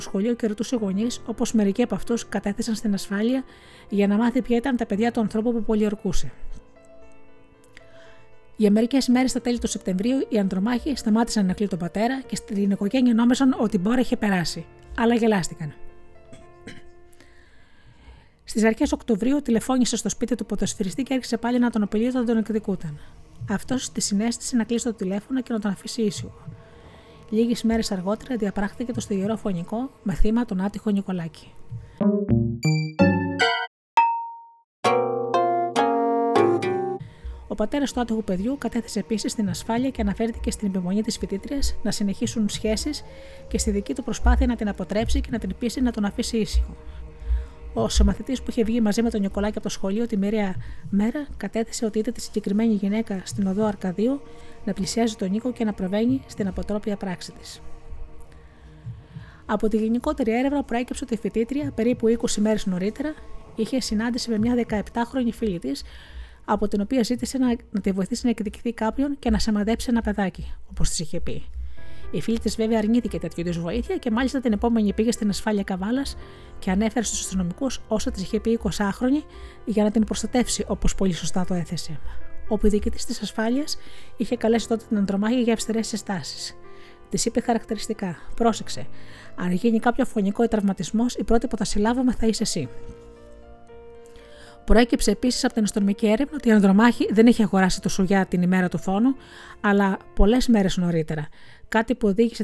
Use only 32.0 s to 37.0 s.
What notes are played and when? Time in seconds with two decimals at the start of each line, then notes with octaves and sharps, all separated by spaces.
32.01 G3 G#3
32.29 C#2 A#2
32.63 D#3 D7
32.99 G2 F3 F#3 C#4 A5
33.39 A#4 F5 F#5 B5 F#6 G6
33.97 A#5
34.84 B2 A#3 C4 F#4 C#5
35.34 F4 C5
35.76 A#3 C4 C#4 F#4 G#4 G#5
36.35 A2 C3 F4 G4 G#4 C#5
36.62 G3 F#4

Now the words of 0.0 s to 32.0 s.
το σχολείο και ρωτούσε γονείς, όπως μερικοί από αυτούς κατέθεσαν στην ασφάλεια για να μάθει ποια ήταν τα παιδιά του ανθρώπου που πολιορκούσε. Για μερικές μέρες στα τέλη του Σεπτεμβρίου οι ανδρομάχοι σταμάτησαν να κλείουν τον πατέρα και στην οικογένεια νόμισαν ότι η μπόρα είχε περάσει, αλλά γελάστηκαν. Στις αρχές Οκτωβρίου τηλεφώνησε στο σπίτι του ποδοσφαιριστή και άρχισε πάλι να τον απειλεί όταν τον εκδικούταν. Αυτός τη συνέστησε να κλείσει το τηλέφωνο και να τον αφήσει ήσυχο. Λίγες μέρες αργότερα διαπράχθηκε το στιγερό φωνικό με θύμα τον άτυχο Νικολάκη.